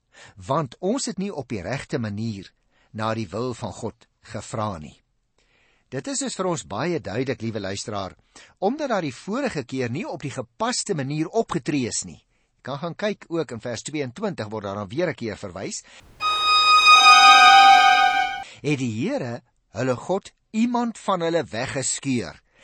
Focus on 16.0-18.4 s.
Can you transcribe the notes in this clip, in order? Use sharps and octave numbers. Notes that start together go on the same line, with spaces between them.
D#6
F#5 G5